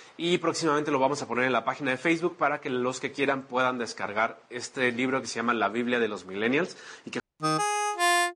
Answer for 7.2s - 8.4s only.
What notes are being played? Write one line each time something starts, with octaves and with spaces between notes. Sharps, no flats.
D#3
G#4
F4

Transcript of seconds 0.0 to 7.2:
y próximamente lo vamos a poner en la página de Facebook para que los que quieran puedan descargar este libro que se llama La Biblia de los Millennials y que